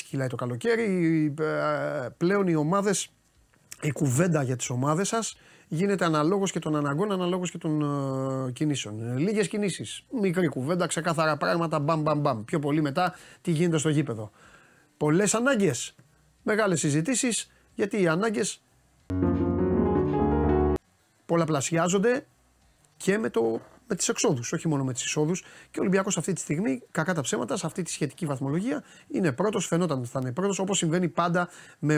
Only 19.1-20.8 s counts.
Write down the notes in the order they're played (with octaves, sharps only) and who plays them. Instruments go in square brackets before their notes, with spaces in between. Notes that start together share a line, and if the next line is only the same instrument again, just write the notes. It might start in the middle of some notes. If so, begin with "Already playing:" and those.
Already playing: [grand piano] F#2
D#2 F3
F3
D#2
F#3
D#2
G#3
G#4
D3 F#4
G#4
D2
A#4
D2
F#4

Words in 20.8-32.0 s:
πολλαπλασιάζονται και με, το, με τις εξόδους, όχι μόνο με τις εισόδους και ο Ολυμπιακός αυτή τη στιγμή, κακά τα ψέματα, σε αυτή τη σχετική βαθμολογία είναι πρώτος, φαινόταν ότι θα είναι πρώτος όπως συμβαίνει πάντα με